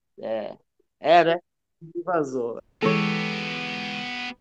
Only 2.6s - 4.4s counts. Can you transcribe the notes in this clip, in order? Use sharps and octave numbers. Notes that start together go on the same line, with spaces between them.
E3 G#3 B3 G4 A4 C#5 A#6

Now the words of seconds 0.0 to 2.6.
É, é né? Invasor.